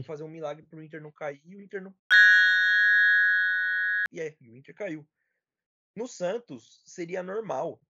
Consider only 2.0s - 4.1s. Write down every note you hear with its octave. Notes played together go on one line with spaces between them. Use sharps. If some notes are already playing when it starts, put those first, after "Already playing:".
F#6 G#6 A#6